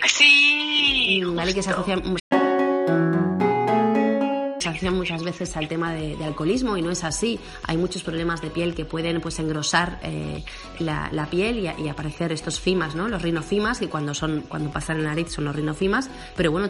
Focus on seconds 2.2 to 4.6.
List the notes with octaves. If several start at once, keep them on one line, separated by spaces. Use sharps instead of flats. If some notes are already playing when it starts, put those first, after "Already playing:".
C#4 F#4
C#4
E3
F#2
B2 G#4
A3 G#4
C#4
C#4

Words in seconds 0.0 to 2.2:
Sí. ¿Vale? Que se asocia,